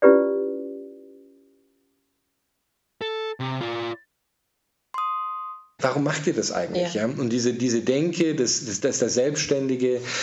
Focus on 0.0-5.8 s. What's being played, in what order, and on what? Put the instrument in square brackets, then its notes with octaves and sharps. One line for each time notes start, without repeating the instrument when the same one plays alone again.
[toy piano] C#4 E4 F4 G4 B4 D5
[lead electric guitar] A4
C3
F4 D5
[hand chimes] C6 D#6